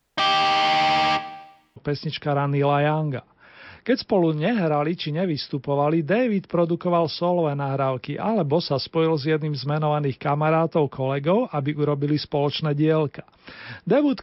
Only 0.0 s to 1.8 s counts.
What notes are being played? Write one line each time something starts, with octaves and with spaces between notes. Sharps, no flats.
D#4 G4